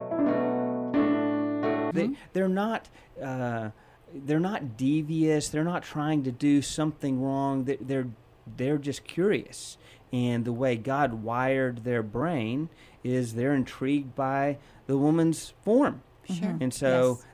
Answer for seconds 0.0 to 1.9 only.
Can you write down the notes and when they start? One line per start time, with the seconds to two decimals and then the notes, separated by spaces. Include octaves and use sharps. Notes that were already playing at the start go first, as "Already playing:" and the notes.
Already playing: B2 F#3 A3 F#4
0.11 E4
0.19 D4
0.26 B2 F#3 A3 B3 F#4
0.94 A2 A3 D4 F#4
1.63 A2 A3 F#4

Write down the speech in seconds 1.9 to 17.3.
Mhm. They they're not. Uh, they're not devious. They're not trying to do something wrong. They- They're they're just curious. And the way God wired their brain is they're intrigued by the woman's form. Sure. And so Yes.